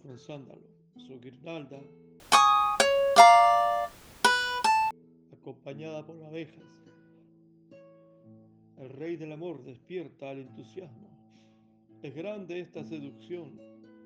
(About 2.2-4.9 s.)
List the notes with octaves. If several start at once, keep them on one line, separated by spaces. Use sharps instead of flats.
G#5 C#6 D#6
C#5
D5 F5 A#5
B4
A5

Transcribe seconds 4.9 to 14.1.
acompañada por abejas. El rey del amor despierta al entusiasmo es grande esta seducción